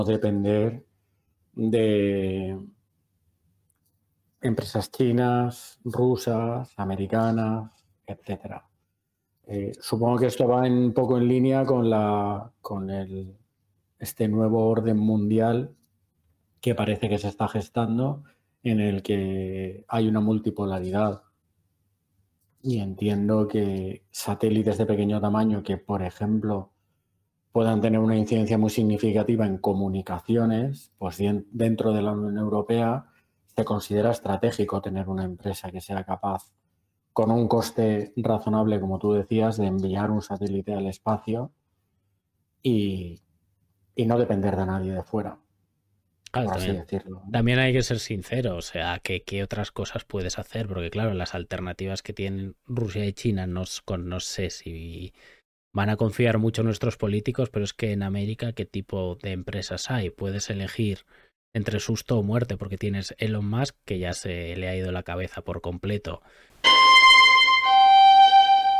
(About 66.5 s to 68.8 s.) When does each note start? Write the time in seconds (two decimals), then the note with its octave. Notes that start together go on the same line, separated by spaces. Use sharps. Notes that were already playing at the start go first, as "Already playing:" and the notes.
66.64 C6
67.65 G5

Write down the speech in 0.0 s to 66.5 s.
depender de empresas chinas, rusas, americanas, etcétera. Eh, supongo que esto va un poco en línea con, la, con el, este nuevo orden mundial que parece que se está gestando, en el que hay una multipolaridad. Y entiendo que satélites de pequeño tamaño que, por ejemplo, puedan tener una incidencia muy significativa en comunicaciones, pues dentro de la Unión Europea se considera estratégico tener una empresa que sea capaz, con un coste razonable, como tú decías, de enviar un satélite al espacio y, no depender de nadie de fuera. también, hay que ser sincero, o sea, que qué otras cosas puedes hacer, porque claro, las alternativas que tienen Rusia y China no, no sé si van a confiar mucho nuestros políticos, pero es que en América, ¿qué tipo de empresas hay? Puedes elegir entre susto o muerte, porque tienes Elon Musk, que ya se le ha ido la cabeza por completo,